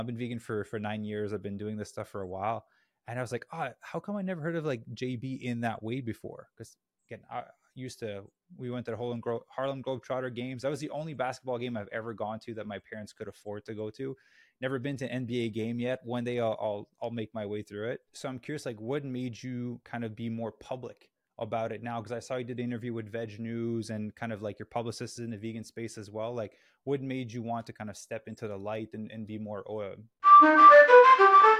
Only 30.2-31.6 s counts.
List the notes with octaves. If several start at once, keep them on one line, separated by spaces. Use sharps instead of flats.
D6
D#4
D6
D5
B4
C6
G4
D6
A4